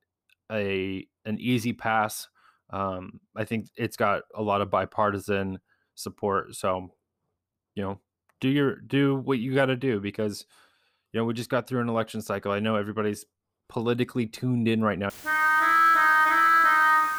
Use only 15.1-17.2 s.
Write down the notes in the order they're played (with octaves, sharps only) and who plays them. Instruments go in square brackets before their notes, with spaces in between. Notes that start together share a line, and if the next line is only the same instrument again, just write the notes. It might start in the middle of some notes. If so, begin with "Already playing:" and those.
[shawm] D#4
E4
D#4
D#4
E4
D#4